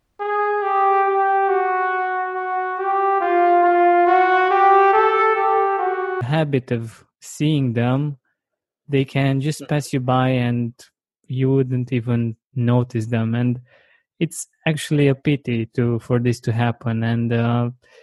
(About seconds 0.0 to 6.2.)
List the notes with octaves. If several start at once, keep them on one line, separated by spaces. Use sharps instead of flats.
G#4
G4
G4
F#4
F#4
G4
F4
F4
F#4
G4
A4
G4
F#4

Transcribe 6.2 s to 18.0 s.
habit of seeing them, they can just pass you by and you wouldn't even notice them. And it's actually a pity to for this to happen, and uh,